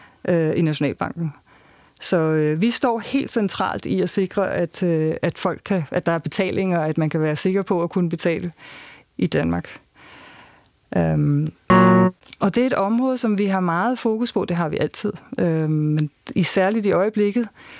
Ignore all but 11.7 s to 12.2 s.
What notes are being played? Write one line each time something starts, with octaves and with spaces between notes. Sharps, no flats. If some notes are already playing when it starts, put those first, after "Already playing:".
Already playing: A#2 F#3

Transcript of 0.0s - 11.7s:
øh, i Nationalbanken. Så øh, vi står helt centralt i at sikre, at, øh, at folk kan, at der er betalinger, at man kan være sikker på at kunne betale i Danmark. Um,